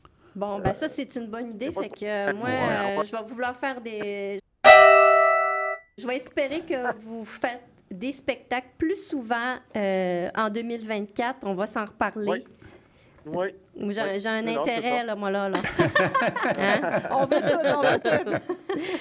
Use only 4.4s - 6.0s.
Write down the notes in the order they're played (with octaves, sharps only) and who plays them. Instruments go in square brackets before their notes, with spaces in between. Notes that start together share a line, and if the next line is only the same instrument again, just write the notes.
[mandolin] G4 D#5 E5 F#5